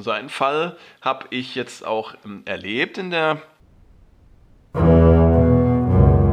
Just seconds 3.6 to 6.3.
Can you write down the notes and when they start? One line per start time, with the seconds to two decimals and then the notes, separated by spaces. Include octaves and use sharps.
4.74 E2 E3
5.32 B2
5.88 C#2 F#2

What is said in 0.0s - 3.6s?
Und so einen Fall habe ich jetzt auch ähm, erlebt in der